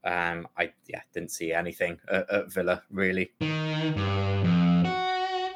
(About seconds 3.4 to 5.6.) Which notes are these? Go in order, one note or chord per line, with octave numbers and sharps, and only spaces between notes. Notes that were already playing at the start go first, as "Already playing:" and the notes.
D#3
G2
F2
F#4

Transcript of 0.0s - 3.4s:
Um, I yeah didn't see anything at, at Villa really.